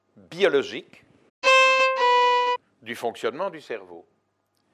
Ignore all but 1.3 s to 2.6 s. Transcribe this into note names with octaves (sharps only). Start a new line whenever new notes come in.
C5
B4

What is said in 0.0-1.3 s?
biologique